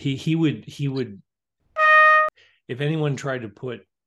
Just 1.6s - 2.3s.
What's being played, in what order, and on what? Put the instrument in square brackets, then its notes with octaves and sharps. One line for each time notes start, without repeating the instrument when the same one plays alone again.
[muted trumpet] D#5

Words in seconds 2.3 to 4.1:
if anyone tried to put